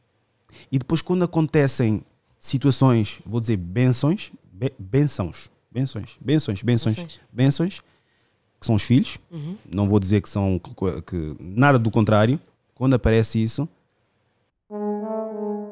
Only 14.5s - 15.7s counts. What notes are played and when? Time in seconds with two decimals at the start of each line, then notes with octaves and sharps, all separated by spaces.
14.71 G#3
15.01 A3
15.31 G#3